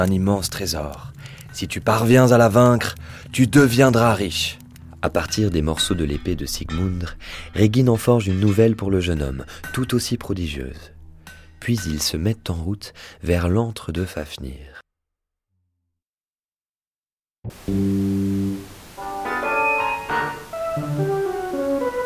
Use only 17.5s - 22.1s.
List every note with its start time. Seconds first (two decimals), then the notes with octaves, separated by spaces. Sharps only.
17.68 G2
18.97 G3 D4
19.25 B3 F4 G#4 A6
19.43 C#4 D4 A4 D#7
19.78 G#5 A#5 C6
20.09 A#1 D3 A3 A#3 A#5 F#6
20.53 E5
20.76 D3
20.99 G4
21.26 F#4
21.53 C#4
21.81 B4